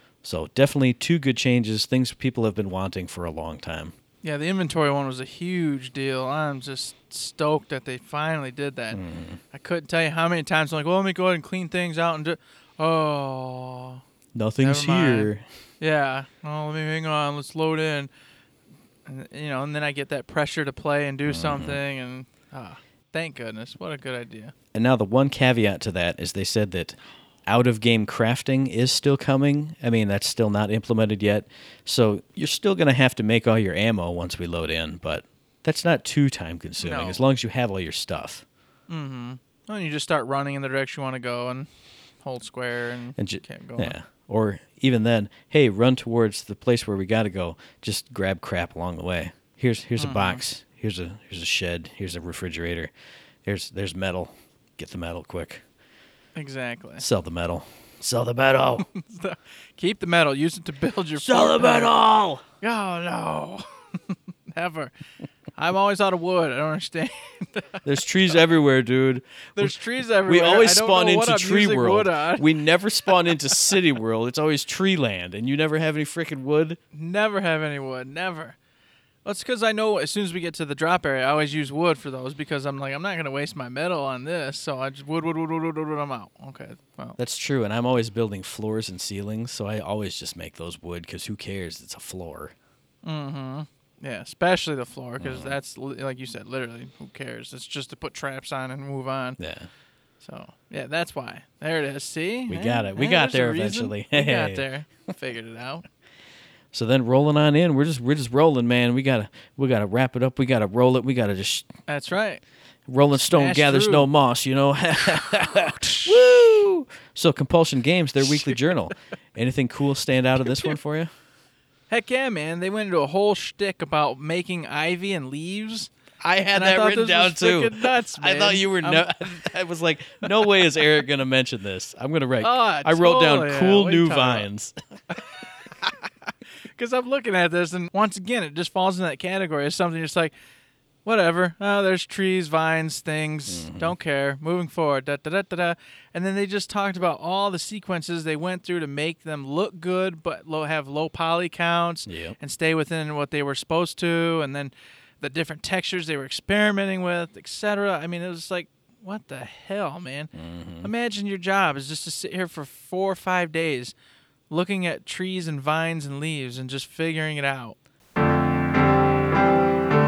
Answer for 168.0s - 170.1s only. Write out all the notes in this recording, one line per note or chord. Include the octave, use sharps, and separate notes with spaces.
F2 D3 F3 A3
F2 D3 G3 C4
E3 G3 C4
D3 A3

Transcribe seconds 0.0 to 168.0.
So definitely two good changes, things people have been wanting for a long time. Yeah, the inventory one was a huge deal. I'm just stoked that they finally did that. Mm-hmm. I couldn't tell you how many times I'm like, well, let me go ahead and clean things out and do. Oh, Nothing's here. yeah. Oh, let me hang on. Let's load in. And, you know, and then I get that pressure to play and do Mm-hmm. something, and ah, thank goodness, what a good idea. And now the one caveat to that is they said that out of game crafting is still coming. I mean, that's still not implemented yet. So you're still going to have to make all your ammo once we load in, but that's not too time consuming No. as long as you have all your stuff. Mm-hmm. And you just start running in the direction you want to go, and hold square and, and ju- kept going. yeah. Or even then, hey, run towards the place where we got to go. Just grab crap along the way. Here's here's Mm-hmm. a box. Here's a here's a shed. Here's a refrigerator. Here's there's metal. Get the metal quick. Exactly. Sell the metal. Sell the metal. Keep the metal. Use it to build your. Sell the back. metal. Oh no, never. I'm always out of wood. I don't understand. There's trees everywhere, dude. There's trees everywhere. We always spawn into I'm tree world. We never spawn into city world. It's always tree land, and you never have any freaking wood. Never have any wood. Never. That's because I know as soon as we get to the drop area, I always use wood for those because I'm like, I'm not going to waste my metal on this. So I just wood, wood, wood, wood, wood, wood, wood, I'm out. Okay. Well, That's true, and I'm always building floors and ceilings, so I always just make those wood because who cares? It's a floor. Mm-hmm. Yeah, especially the floor because Mm-hmm. that's, like you said, literally, who cares? It's just to put traps on and move on. Yeah. So, yeah, that's why. There it is. See? We Eh, got it. We eh, got there eventually. We Hey. got there. Figured it out. So then rolling on in, we're just we're just rolling, man. We gotta we gotta wrap it up. We gotta roll it. We gotta just That's right. Rolling Stone Smash gathers through. no moss, you know. Woo! So Compulsion Games, their weekly journal. Anything cool stand out of this one for you? Heck yeah, man. They went into a whole shtick about making ivy and leaves. I had And I that thought written down too. nuts, I thought you were. No, I was like, no way is Eric gonna mention this. I'm gonna write. Oh, I wrote down totally, cool new vines. Because I'm looking at this, and once again, it just falls in that category as something just like, whatever. Oh, there's trees, vines, things. Mm-hmm. Don't care. Moving forward. Da, da, da, da, da. And then they just talked about all the sequences they went through to make them look good, but low, have low poly counts Yep. and stay within what they were supposed to. And then the different textures they were experimenting with, etc. I mean, it was like, what the hell, man? Mm-hmm. Imagine your job is just to sit here for four or five days looking at trees and vines and leaves and just figuring it out